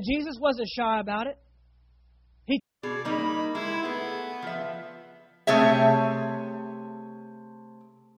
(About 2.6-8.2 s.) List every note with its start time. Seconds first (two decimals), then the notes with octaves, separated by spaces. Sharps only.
2.83 B2 G#4 D5
3.05 G3 A#3 D#4 B5
3.55 G#3 E4
3.83 A3 B3 G#4
4.42 F3 E5
5.47 C3 A3 G#4 C#5 E5